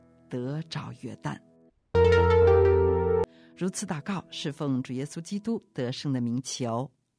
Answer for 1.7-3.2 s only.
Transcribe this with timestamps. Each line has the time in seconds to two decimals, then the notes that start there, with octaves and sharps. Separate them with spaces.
1.94 F2 A#4
2.04 A4
2.12 A#4
2.17 F2
2.30 A4
2.42 F2
2.47 G4
2.65 F2 G4
2.89 F2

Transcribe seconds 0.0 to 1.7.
得着约旦。